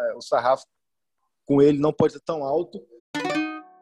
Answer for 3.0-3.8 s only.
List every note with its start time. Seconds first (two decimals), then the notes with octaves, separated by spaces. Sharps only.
3.15 D4
3.20 B4
3.25 F#4
3.30 D5
3.35 D#4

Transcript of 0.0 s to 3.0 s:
o sarrafo com ele não pode ser tão alto,